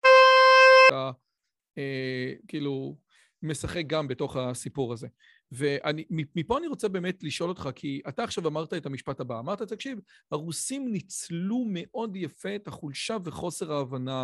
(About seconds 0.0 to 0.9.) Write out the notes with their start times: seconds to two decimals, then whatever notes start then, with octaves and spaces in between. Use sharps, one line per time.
0.05 C5